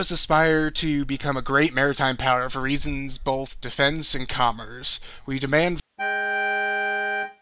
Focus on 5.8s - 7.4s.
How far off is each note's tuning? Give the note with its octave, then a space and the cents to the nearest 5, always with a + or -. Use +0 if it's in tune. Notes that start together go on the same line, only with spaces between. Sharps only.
G#3 +0 G5 +0